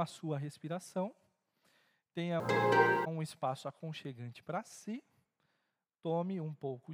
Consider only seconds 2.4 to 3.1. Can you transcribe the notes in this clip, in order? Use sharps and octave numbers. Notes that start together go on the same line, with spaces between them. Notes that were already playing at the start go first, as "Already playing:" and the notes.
Already playing: A#2 F3 G#3 C4
G#4 C5
G4 A#4